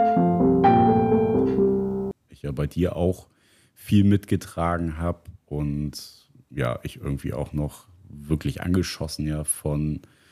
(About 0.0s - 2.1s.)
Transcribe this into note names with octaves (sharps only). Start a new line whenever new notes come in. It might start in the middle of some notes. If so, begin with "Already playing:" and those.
Already playing: A3 F5
F3
C2
A#2 G5
A3
A3
C2
G3